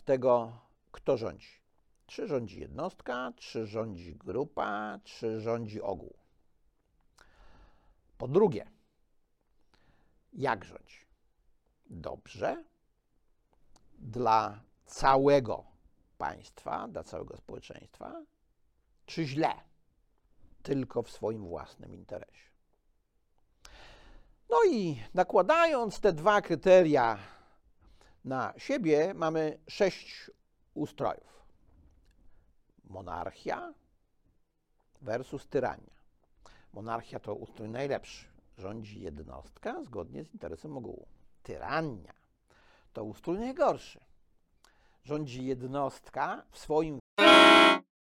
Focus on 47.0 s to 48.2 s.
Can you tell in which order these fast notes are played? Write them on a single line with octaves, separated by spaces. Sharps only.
G#3 D#4 E4 C#4 F#3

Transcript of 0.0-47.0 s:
tego, kto rządzi. Czy rządzi jednostka, czy rządzi grupa, czy rządzi ogół. Po drugie, jak rządzi? dobrze dla całego państwa, dla całego społeczeństwa, czy źle tylko w swoim własnym interesie. No i nakładając te dwa kryteria na siebie, mamy sześć ustrojów: monarchia versus tyrania. Monarchia to ustrój najlepszy. Rządzi jednostka zgodnie z interesem ogółu. Tyrania to ustrój najgorszy. Rządzi jednostka w swoim